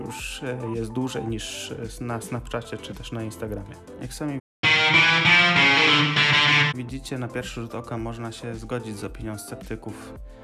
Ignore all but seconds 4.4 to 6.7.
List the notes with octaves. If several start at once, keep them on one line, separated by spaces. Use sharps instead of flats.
D#3
E3
F3
C#3
D#3
D3
D3
D3
D3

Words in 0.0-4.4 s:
już jest dłużej niż na Snapchacie czy też na Instagramie. Jak sami